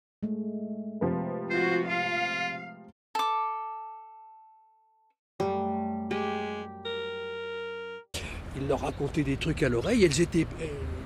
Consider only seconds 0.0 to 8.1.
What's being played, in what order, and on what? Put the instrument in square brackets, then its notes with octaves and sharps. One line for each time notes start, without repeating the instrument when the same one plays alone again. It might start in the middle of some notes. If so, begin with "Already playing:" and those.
[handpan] G#3 A3
[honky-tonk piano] C3 F3 B4
[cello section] F4 F#4 [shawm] C5
[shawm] F4 [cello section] F5
[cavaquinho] A4 D6
[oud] F#2 A3 [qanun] G3
[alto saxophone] G#3 [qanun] G4
[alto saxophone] A#4